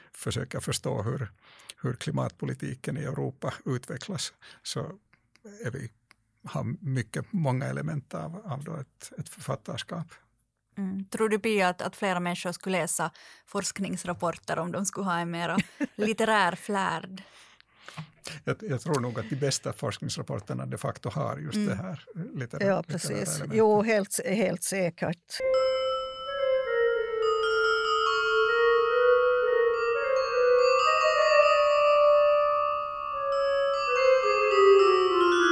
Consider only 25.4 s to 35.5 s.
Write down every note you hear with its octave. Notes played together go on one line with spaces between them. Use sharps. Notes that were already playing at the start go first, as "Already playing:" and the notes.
Already playing: C5
E6
C#5
C5
A#4
A4
D#6
F6
E6
D#6
A4 C#6
A#4
B4
B4
A4
A#4
A#4 D6
C#5
C5
C#6
B4
C5 D6
D6
D#6
D#5
D#5 C#6
D5
D#5 D6
D5
D#6
C#5
E6
D6
B4
C5 C#6
G#4 D6
G#4
G4 D#6
F#4 E6
F4
F6
E4 F#6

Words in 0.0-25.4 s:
försöker förstå hur, hur klimatpolitiken i Europa utvecklas så är vi har mycket, många element av, av då ett, ett författarskap. Mm. Tror du Pia att, att flera människor skulle läsa forskningsrapporter om de skulle ha en mer litterär flärd? Jag, jag, tror nog att de bästa forskningsrapporterna de facto har just mm. det här litterära Ja, precis. Jo, helt, helt säkert.